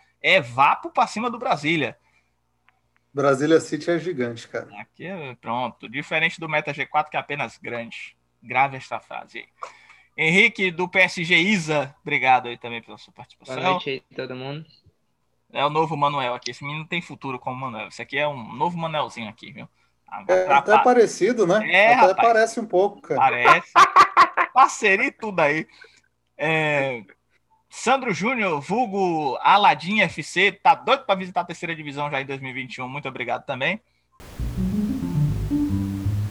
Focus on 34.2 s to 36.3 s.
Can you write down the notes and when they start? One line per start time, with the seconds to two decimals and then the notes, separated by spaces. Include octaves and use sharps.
34.39 A#1
34.57 F#3
34.72 G#3
34.89 C4
35.02 F3
35.15 D3
35.28 G#1
35.51 D4
35.69 G2
36.05 G#2